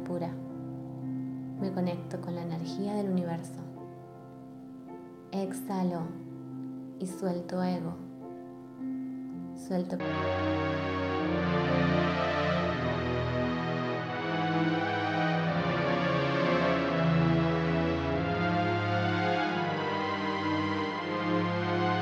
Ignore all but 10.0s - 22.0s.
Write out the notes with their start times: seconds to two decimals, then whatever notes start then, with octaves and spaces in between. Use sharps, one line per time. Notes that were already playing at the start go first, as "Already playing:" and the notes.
Already playing: F#2 D#3 C#5
11.14 F2 D3 F3 D5
11.49 D#5
11.84 E5
12.17 D#5
12.52 E2 B2
13.91 G#2 E3 F#5
14.59 G5
14.95 D#5
15.29 E2 C#3 F3 D5
15.63 C#5
15.98 C5
16.32 E5
16.67 E2 C#3 E3 E5
18.04 G#2 F3 F5
18.74 F#5
19.09 G#5
19.43 G2 D#3 B5
19.77 C6
20.12 C6
20.81 G#2 F3
21.50 F#5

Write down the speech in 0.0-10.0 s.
pura, me conecto con la energía del universo. Exhalo y suelto ego, suelto